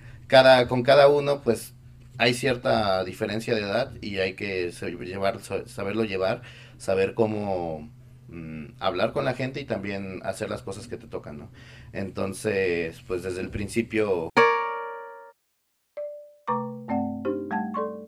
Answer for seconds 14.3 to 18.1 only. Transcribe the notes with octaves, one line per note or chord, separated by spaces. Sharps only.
A#4 C#5 D5
D5
C3 A3 B4 A#5 C#6 D6
G2 A3 C4 D5 F#5
D4 D#4 G4 C5
G3 A3 F#5 A5 G#6
A4 D5 C6 C#6